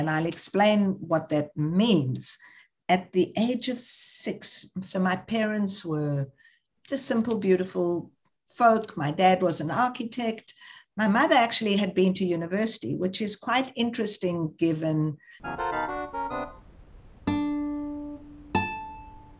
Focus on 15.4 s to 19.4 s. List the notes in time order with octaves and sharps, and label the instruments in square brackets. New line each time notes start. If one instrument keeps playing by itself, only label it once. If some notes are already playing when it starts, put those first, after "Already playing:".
[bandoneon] E2 C#3 F#3 G#5 F6
F4 A4 A#4 C5 F#5
B2 D#3 D#4 F5 A5 B5
D4 F#4
C#4 A#4
C3 B3 D4 D#6
[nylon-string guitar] D4
A5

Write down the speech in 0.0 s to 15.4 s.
And I'll explain what that means. At the age of six, so my parents were just simple, beautiful folk. My dad was an architect. My mother actually had been to university, which is quite interesting given